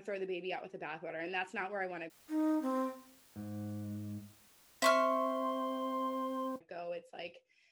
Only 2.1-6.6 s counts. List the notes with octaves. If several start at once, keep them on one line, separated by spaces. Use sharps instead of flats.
D#4
C4
G#2
C4 E5 C6 C#6 F6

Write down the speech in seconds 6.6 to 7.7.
go. It's like